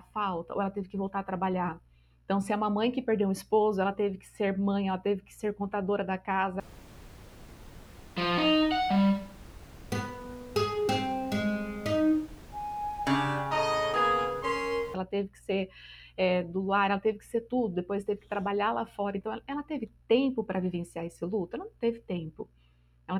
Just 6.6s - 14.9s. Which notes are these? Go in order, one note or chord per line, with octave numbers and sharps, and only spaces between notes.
F3
D#4
F#5
G3
B3
G#4
C4
G#3
D#4
G#5
C#3 D4 G4
A2 D#5 A#5
A#3 B3 G#4 B4 D#6 G#6
C#4 A#4 C6